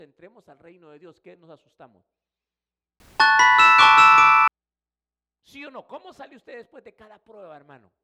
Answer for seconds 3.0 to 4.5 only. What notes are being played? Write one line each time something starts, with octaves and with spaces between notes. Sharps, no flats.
A5 C#6 F#6 A6
B5 B6
E6 E7
A5 C#6 D6 F#6 D7
E6 E7
D6 D7